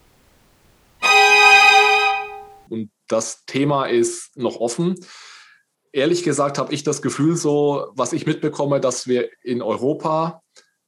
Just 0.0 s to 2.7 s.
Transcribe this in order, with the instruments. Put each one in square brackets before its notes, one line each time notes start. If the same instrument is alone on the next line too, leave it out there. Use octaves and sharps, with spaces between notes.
[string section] G#4 G5 B5 D#6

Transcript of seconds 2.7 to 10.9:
Und das Thema ist noch offen. Ehrlich gesagt habe ich das Gefühl so, was ich mitbekomme, dass wir in Europa